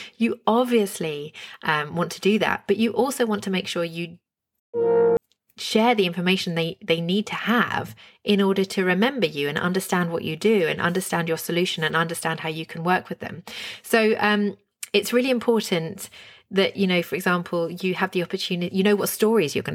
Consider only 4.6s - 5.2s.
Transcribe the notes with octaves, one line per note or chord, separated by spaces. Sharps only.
A2 F3 A#4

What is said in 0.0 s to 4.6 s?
You obviously um, want to do that, but you also want to make sure you